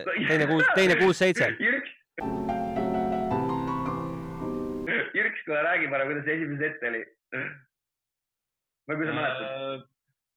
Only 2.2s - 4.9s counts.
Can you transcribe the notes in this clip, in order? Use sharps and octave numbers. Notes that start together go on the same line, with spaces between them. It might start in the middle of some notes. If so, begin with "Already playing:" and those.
F2 C#3 F#3 A3 G5 A5
F5 G5
F2 C#3 F#3 A3 E5 F#5
E5 F#5
E5 F#5
C2 C3 E3 A5 B5
A#5 C6
B5 C#6
C2 C3 E3 C6 D6
B2 G3 C4 D#4